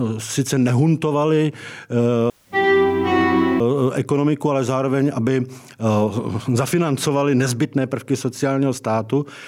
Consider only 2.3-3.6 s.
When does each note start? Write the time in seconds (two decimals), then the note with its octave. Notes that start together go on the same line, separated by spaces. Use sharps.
2.52 F#2 F#3 C4 E4 G4
3.04 F#4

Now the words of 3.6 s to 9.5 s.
ekonomiku, ale zároveň, aby eh, zafinancovali nezbytné prvky sociálního státu,